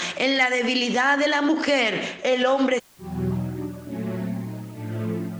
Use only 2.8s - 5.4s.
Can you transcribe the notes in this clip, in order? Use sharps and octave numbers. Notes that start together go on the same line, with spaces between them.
E2 B2 F#3 G4
D#4
D4
A#2 F#3 A3 C#4
C4
D#4
A2 F3 A3 D4
C#4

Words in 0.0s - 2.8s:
En la debilidad de la mujer, el hombre